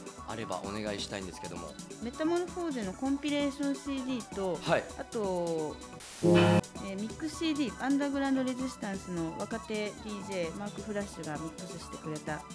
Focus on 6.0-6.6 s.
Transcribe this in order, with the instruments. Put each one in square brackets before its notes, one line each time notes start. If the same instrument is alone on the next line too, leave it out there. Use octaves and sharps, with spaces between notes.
[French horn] G#2 [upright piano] F3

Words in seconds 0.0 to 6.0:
あればお願いしたいんですけども。メタモルフォーゼのコンピレーション CD と、はい、あと、